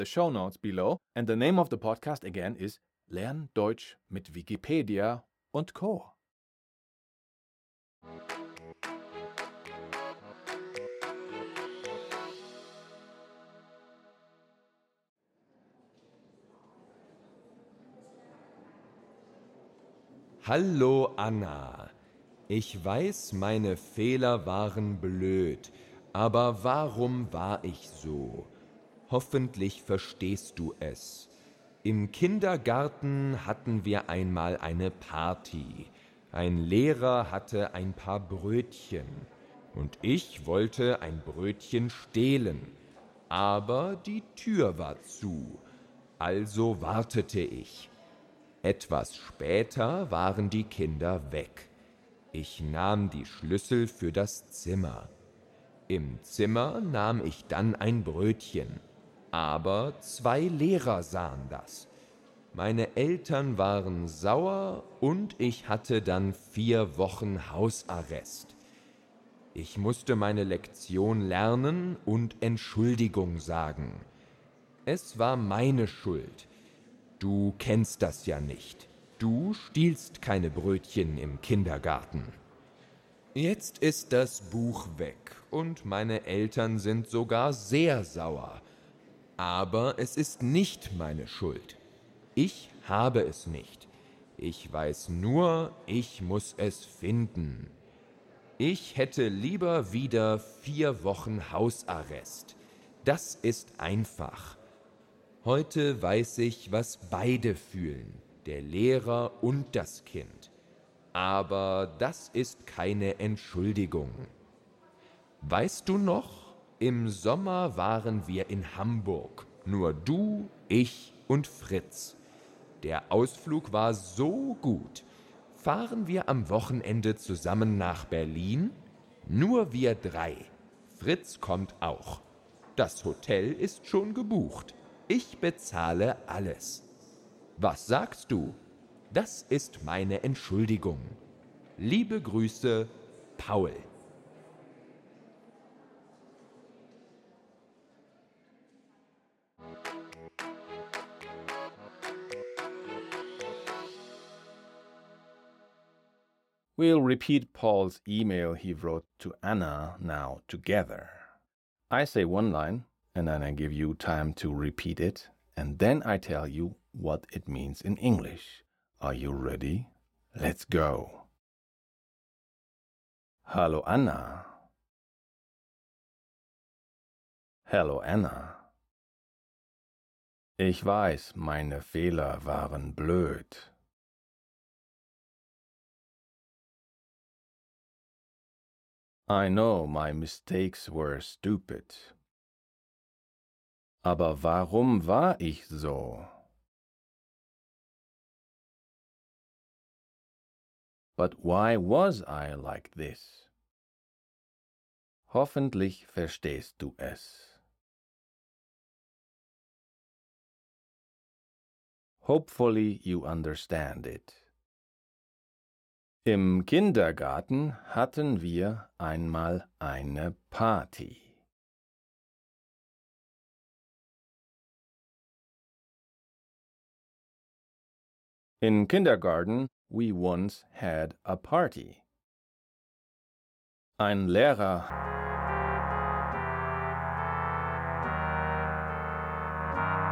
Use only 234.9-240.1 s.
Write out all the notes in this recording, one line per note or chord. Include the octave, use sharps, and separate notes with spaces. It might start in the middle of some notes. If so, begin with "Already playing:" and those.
Already playing: D2 C#3 F3
G#4
G4
G#4
E2 C3 E3 G4
A4
D#2 D#3 F#3 A#4
A4
F#2 D#3 F#3 A#4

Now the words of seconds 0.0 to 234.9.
the show notes below, and the name of the podcast again is Lern Deutsch mit Wikipedia und Co. Hallo Anna. Ich weiß, meine Fehler waren blöd, aber warum war ich so? Hoffentlich verstehst du es. Im Kindergarten hatten wir einmal eine Party. Ein Lehrer hatte ein paar Brötchen und ich wollte ein Brötchen stehlen, aber die Tür war zu, also wartete ich. Etwas später waren die Kinder weg. Ich nahm die Schlüssel für das Zimmer. Im Zimmer nahm ich dann ein Brötchen aber zwei Lehrer sahen das. Meine Eltern waren sauer und ich hatte dann vier Wochen Hausarrest. Ich musste meine Lektion lernen und Entschuldigung sagen. Es war meine Schuld. Du kennst das ja nicht. Du stiehlst keine Brötchen im Kindergarten. Jetzt ist das Buch weg und meine Eltern sind sogar sehr sauer. Aber es ist nicht meine Schuld. Ich habe es nicht. Ich weiß nur, ich muss es finden. Ich hätte lieber wieder vier Wochen Hausarrest. Das ist einfach. Heute weiß ich, was beide fühlen, der Lehrer und das Kind. Aber das ist keine Entschuldigung. Weißt du noch, im Sommer waren wir in Hamburg, nur du, ich und Fritz. Der Ausflug war so gut. Fahren wir am Wochenende zusammen nach Berlin? Nur wir drei. Fritz kommt auch. Das Hotel ist schon gebucht. Ich bezahle alles. Was sagst du? Das ist meine Entschuldigung. Liebe Grüße, Paul. We'll repeat Paul's email he wrote to Anna now together. I say one line, and then I give you time to repeat it, and then I tell you what it means in English. Are you ready? Let's go. Hallo Anna. Hallo Anna. Ich weiß, meine Fehler waren blöd. I know my mistakes were stupid. Aber warum war ich so? But why was I like this? Hoffentlich verstehst du es. Hopefully you understand it. Im Kindergarten hatten wir einmal eine Party. In kindergarten we once had a party. Ein Lehrer